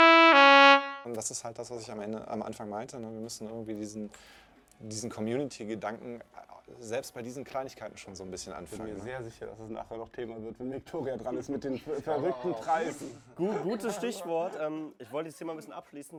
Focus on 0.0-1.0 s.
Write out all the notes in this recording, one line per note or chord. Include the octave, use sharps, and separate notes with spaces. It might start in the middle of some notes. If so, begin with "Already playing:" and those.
Already playing: E4
C#4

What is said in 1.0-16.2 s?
Und das ist halt das, was ich am, Ende, am Anfang meinte. Ne? Wir müssen irgendwie diesen, diesen Community-Gedanken äh, selbst bei diesen Kleinigkeiten schon so ein bisschen Ich bin anfangen. mir Ne? sehr sicher, dass es nachher noch Thema wird, wenn Victoria dran ist mit den ver- verrückten Preisen. Gu- Gutes Stichwort. Ähm, ich wollte das Thema ein bisschen abschließen.